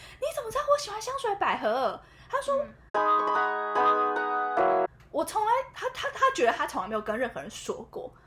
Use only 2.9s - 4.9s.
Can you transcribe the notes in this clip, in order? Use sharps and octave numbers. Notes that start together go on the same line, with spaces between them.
G#3 D#4 G#5 B5
C#6
B5
F#5 A#5
G#3 B3 D#4 G#5 B5
F#5 A#5
F#3 A#3 E4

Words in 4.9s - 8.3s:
：“我从来他他他觉得他从来没有跟任何人说过。”